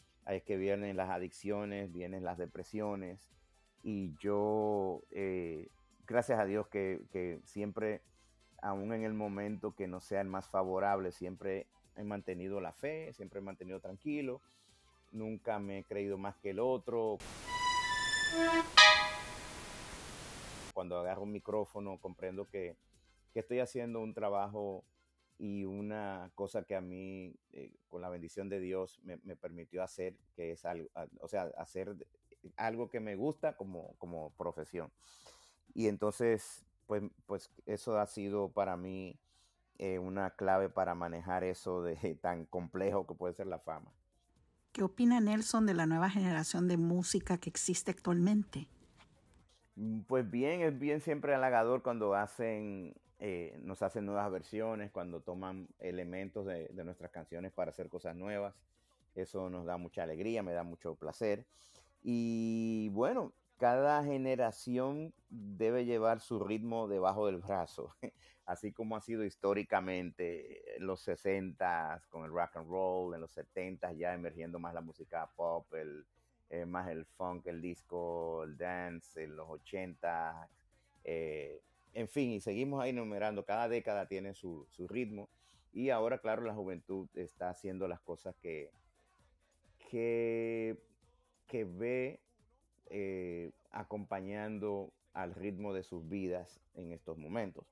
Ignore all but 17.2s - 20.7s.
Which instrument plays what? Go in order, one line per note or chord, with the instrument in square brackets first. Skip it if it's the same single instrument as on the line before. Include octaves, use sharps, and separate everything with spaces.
[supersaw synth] B5
A6
E4
[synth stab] D#5 G#5 B5 D6 A#6 C7